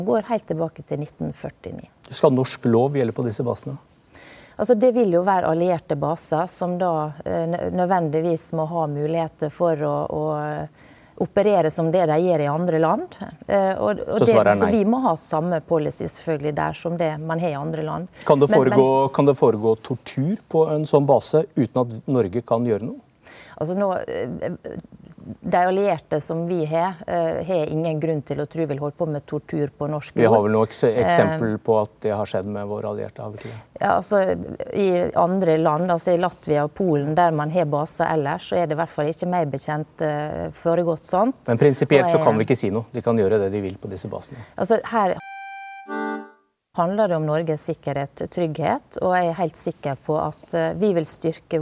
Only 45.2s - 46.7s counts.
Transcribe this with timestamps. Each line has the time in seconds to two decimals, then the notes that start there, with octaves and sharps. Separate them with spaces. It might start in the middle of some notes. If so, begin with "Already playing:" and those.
Already playing: G5
45.88 A3 D4 G4